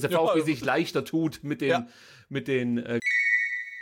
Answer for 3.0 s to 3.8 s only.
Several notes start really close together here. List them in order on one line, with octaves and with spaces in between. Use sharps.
B6 C#7 A#6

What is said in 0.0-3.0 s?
der VfB sich leichter tut mit den, ja. mit den äh,